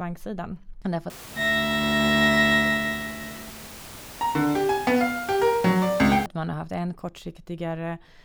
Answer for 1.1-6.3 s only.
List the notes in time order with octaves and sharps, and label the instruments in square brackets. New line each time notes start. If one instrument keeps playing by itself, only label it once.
[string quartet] D2 E5 A#6
[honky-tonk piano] A#5
D3
G4
G#5
B3
F5
G4
A#4
F#3
D5
C#2
G5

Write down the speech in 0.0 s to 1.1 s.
banksidan. Därför